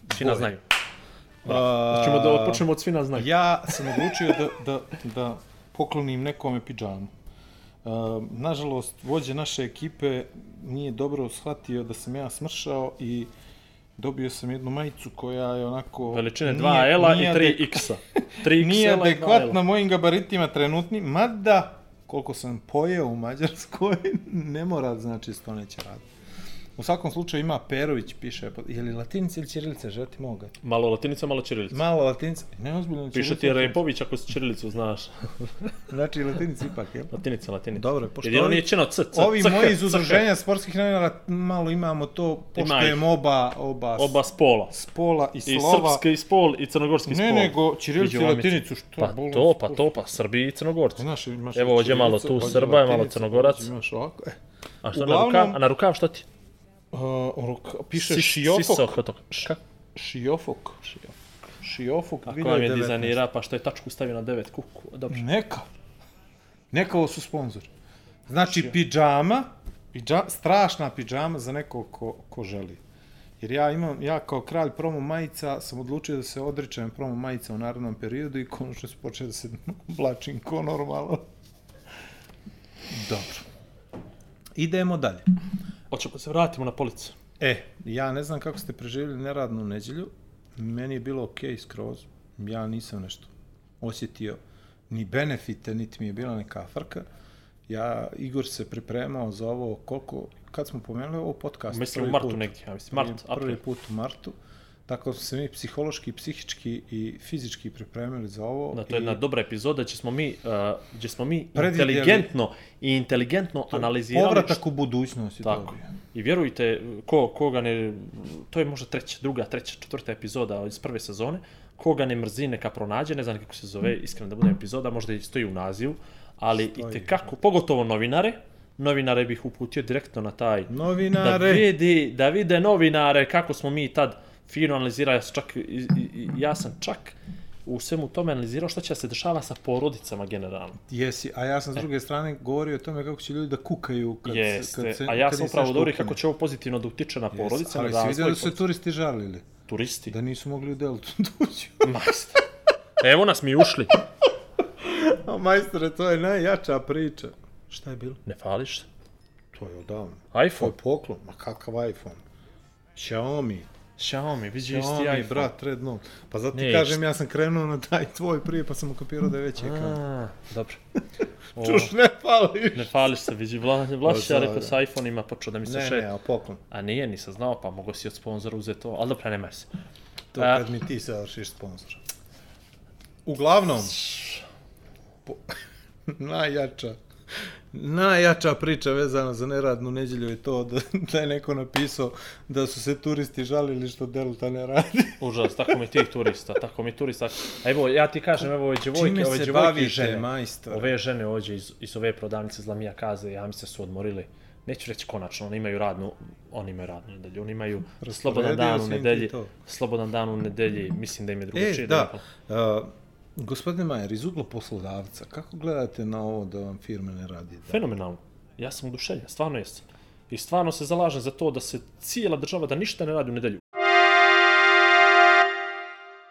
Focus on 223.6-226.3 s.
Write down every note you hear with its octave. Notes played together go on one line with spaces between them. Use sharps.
F4 G4 D#5 F5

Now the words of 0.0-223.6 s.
Svi nas znaju. A, Ćemo da počnemo od svi nas znaju. Ja sam odlučio da, da, da poklonim nekome pidžamu. Uh, nažalost, vođa naše ekipe nije dobro shvatio da sam ja smršao i dobio sam jednu majicu koja je onako... Veličine nije- 2 L-a i nije 3 adek- X-a. 3 Nije XL-a i 2 adekvatna mojim gabaritima trenutnim, mada koliko sam pojeo u Mađarskoj, ne mora znači što neće raditi. U svakom slučaju ima Perović, piše, je li latinica ili ćirilica, žeti moga? Malo latinica, malo čirilica. Malo latinica, ne ozbiljno Piše ti Repović ako si čirilicu znaš. Znači latinica ipak, jel? Latinica, latinica. Dobro, pošto Jedino nije čeno C, C, Ovi moji iz udruženja sportskih novinara malo imamo to, poštujem oba, oba, Oba spola. spola i I slova. srpski spol i crnogorski spol. Ne, nego ćirilicu i latinicu, što Pa bolno- to, pa to, pa Srbi i Crnogorci. Znaš, imaš Evo, ovdje malo ćirilicu, tu Srba, malo Crnogorac. Imaš ovako, e. A što na rukav? A na rukav što ti? Uh, ruk- piše Sis- Šiofok. Sisok, Ka? Šiofok. Šiofok. Ako vam je 2019. dizajnira, pa što je tačku stavio na 9 kuku. Dobro. Neka. Neka ovo su sponzori. Znači, pidžama, pidža, strašna pidžama za nekog ko, ko želi. Jer ja imam, ja kao kralj promo majica sam odlučio da se odričem promo majica u narednom periodu i konačno se počeo da se oblačim ko normalno. Dobro. Idemo dalje. Hoćemo da se vratimo na policu. E, ja ne znam kako ste preživjeli neradnu nedjelju. Meni je bilo okej okay, skroz. Ja nisam nešto osjetio ni benefite, niti mi je bila neka frka. Ja, Igor se pripremao za ovo koliko, kad smo pomenuli ovo podcast? Mislim u prvi martu put. negdje, ja mislim, mart, prvi, prvi april. put u martu. Tako smo se mi psihološki, psihički i fizički pripremili za ovo. Da, to je jedna dobra epizoda gdje smo mi, uh, gdje smo mi inteligentno i inteligentno analizirali Povratak u budućnost je Tako. to. I vjerujte, ko, koga ne, to je možda treća, druga, treća, četvrta epizoda iz prve sezone, koga ne mrzi, neka pronađe, ne znam kako se zove, iskreno da bude epizoda, možda i stoji u nazivu, ali Stoji, i te kako, pogotovo novinare, novinare bih uputio direktno na taj, Novinare. da vidi, da vide novinare kako smo mi tad fino analizirali, ja sam čak, ja sam čak u svemu tome analizirao šta će da se dešava sa porodicama generalno. Jesi, a ja sam s druge strane govorio o tome kako će ljudi da kukaju kad, Jeste, kad se, a ja sam upravo govorio ukine. kako će ovo pozitivno da utiče na porodice, Ali na si vidio da su se turisti žalili, turisti. da nisu mogli u Deltu da uđu. Majstor. Evo nas mi ušli. A majstore, to je najjača priča. Šta je bilo? Ne fališ se. To je odavno. To iPhone. je poklon. Ma kakav iPhone? Xiaomi. Xiaomi, vidi isti iPhone. brat, Red Note. Pa zato ti Ne, kažem, ja sam krenuo na taj tvoj prije, pa sam ukapirao da je veći ekran. Dobro. O, Čuš, ne pališ. ne fališ se, vidi. Vla, Vlašić, ja Pa, rekao sa iPhone-ima počeo da mi se Ne, šet. ne, a poklon. A nije, nisam znao, pa mogo si od sponzora uzeti to. Ali dobro, nema se. To A- kad mi ti završiš sponsor. Uglavnom, po, najjača, najjača priča vezana za neradnu nedjelju je to da, da je neko napisao da su se turisti žalili što Delta ne radi. Užas, tako mi tih turista, tako mi turista. A evo, ja ti kažem, evo ove djevojke, Čime ove djevojke i žene. majstore? Ove žene ovdje iz, iz ove prodavnice Zlamija Kaze, ja mi se su odmorili. Neću reći konačno, oni imaju radnu, oni imaju radnu nedelju, oni imaju slobodan dan u ti nedelji, slobodan dan u nedelji, mislim da im je E, drugačije. da, uh, gospodine Majer, iz ugla poslodavca, kako gledate na ovo da vam firme ne radi? Da? Fenomenalno. Ja sam oduševljen, stvarno jesam. I stvarno se zalažem za to da se cijela država da ništa ne radi u nedelju.